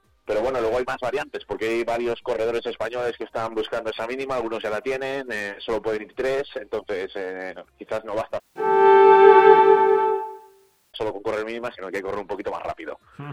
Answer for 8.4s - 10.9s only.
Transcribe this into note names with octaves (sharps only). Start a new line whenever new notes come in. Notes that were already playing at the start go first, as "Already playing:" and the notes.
G4 A4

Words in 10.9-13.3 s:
solo con correr mínima, sino que hay que correr un poquito más rápido.